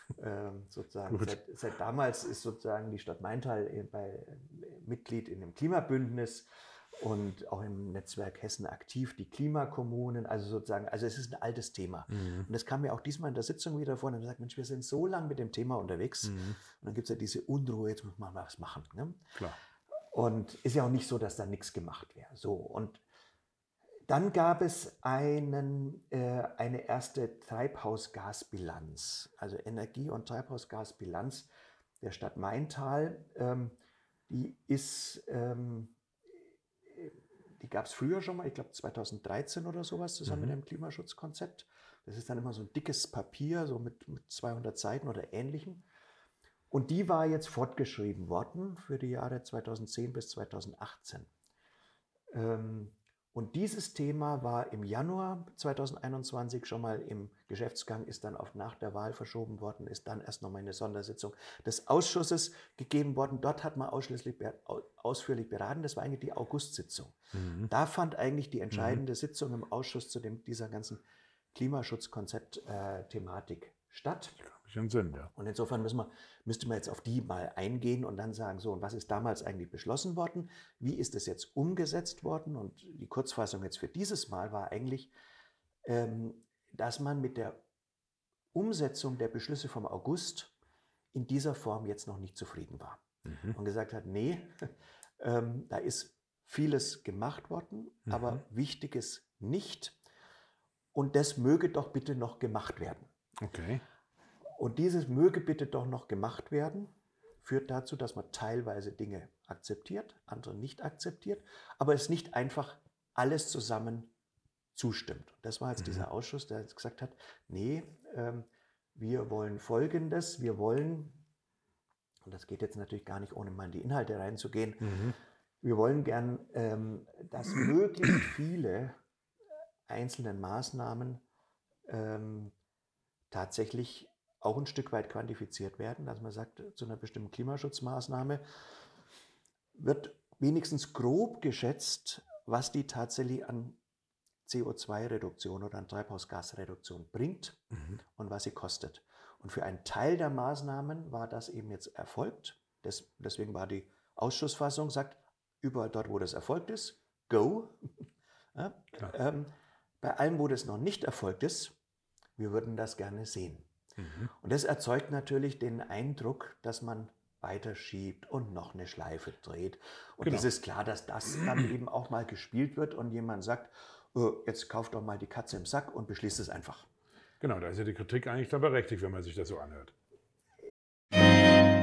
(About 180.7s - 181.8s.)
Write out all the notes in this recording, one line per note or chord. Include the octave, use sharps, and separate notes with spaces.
G2 F3 C4 D#4 D#5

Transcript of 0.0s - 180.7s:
Ähm, sozusagen seit, seit, damals ist sozusagen die Stadt Maintal bei, Mitglied in dem Klimabündnis und auch im Netzwerk Hessen aktiv, die Klimakommunen, also sozusagen, also es ist ein altes Thema. Mhm. Und das kam mir auch diesmal in der Sitzung wieder vor und dann sagt, Mensch, wir sind so lange mit dem Thema unterwegs mhm. und dann gibt es ja diese Unruhe, jetzt muss man was machen. Ne? Klar. Und ist ja auch nicht so, dass da nichts gemacht wäre. So, und dann gab es einen, äh, eine erste Treibhausgasbilanz, also Energie- und Treibhausgasbilanz der Stadt Maintal. Ähm, die ist, ähm, die gab es früher schon mal, ich glaube 2013 oder sowas, zusammen Mhm. mit dem Klimaschutzkonzept. Das ist dann immer so ein dickes Papier, so mit, mit 200 Seiten oder ähnlichem. Und die war jetzt fortgeschrieben worden für die Jahre 2010 bis 2018. Ähm, und dieses Thema war im Januar 2021 schon mal im Geschäftsgang, ist dann auf nach der Wahl verschoben worden, ist dann erst nochmal eine Sondersitzung des Ausschusses gegeben worden. Dort hat man ausschließlich ausführlich beraten. Das war eigentlich die Augustsitzung. Da fand eigentlich die entscheidende Sitzung im Ausschuss zu dem, dieser ganzen Klimaschutzkonzept-Thematik statt. Schon Sinn, ja. Und insofern müssen wir, müsste man jetzt auf die mal eingehen und dann sagen, so, und was ist damals eigentlich beschlossen worden? Wie ist es jetzt umgesetzt worden? Und die Kurzfassung jetzt für dieses Mal war eigentlich, ähm, dass man mit der Umsetzung der Beschlüsse vom August in dieser Form jetzt noch nicht zufrieden war. Und gesagt hat, nee, ähm, da ist vieles gemacht worden, aber Wichtiges nicht. Und das möge doch bitte noch gemacht werden. Okay. Und dieses möge bitte doch noch gemacht werden, führt dazu, dass man teilweise Dinge akzeptiert, andere nicht akzeptiert, aber es nicht einfach alles zusammen zustimmt. Das war jetzt dieser Ausschuss, der jetzt gesagt hat, nee, ähm, wir wollen Folgendes, wir wollen, und das geht jetzt natürlich gar nicht, ohne mal in die Inhalte reinzugehen, wir wollen gern, ähm, dass möglichst viele einzelnen Maßnahmen ähm, tatsächlich auch ein Stück weit quantifiziert werden, dass man sagt, zu einer bestimmten Klimaschutzmaßnahme wird wenigstens grob geschätzt, was die tatsächlich an CO2-Reduktion oder an Treibhausgasreduktion bringt und was sie kostet. Und für einen Teil der Maßnahmen war das eben jetzt erfolgt. Des, deswegen war die Ausschussfassung, sagt, überall dort, wo das erfolgt ist, go. Ja, ähm, bei allem, wo das noch nicht erfolgt ist, wir würden das gerne sehen. Und das erzeugt natürlich den Eindruck, dass man weiterschiebt und noch eine Schleife dreht. Und Genau. es ist klar, dass das dann eben auch mal gespielt wird und jemand sagt, "Oh, jetzt kauft doch mal die Katze im Sack und beschließt es einfach. Genau, da ist ja die Kritik eigentlich dann berechtigt, wenn man sich das so anhört.